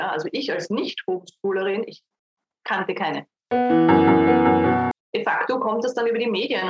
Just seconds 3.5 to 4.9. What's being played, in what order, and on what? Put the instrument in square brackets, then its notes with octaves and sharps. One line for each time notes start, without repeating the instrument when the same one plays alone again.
[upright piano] B3
E3
F#2
F#2
B3
F#2
B2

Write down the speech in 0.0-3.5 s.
Ja? Also ich als Nicht-Homeschoolerin, ich kannte keine.